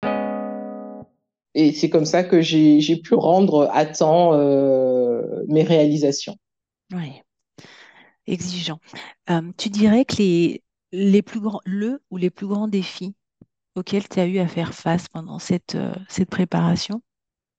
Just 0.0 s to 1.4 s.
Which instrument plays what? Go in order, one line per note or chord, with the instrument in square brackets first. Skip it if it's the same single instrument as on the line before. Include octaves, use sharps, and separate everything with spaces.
[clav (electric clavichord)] G#3 B3 C#4 D#5